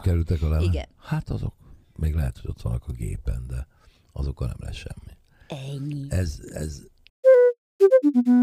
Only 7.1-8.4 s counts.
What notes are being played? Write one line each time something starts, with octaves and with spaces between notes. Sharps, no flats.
C5
B4
G4
C5
D4
B3
B3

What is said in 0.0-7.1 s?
van. kerültek a lemez? Igen. Hát azok még lehet, hogy ott vannak a gépen, de azokkal nem lesz semmi. Ennyi. Ez, ez,